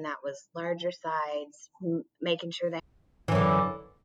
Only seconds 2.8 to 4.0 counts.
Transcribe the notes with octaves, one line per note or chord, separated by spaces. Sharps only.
F#2 D3 E3